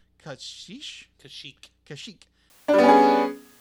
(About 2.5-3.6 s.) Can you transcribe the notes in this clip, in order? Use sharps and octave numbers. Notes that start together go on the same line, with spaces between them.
G3 B3 C#4 D4 G#4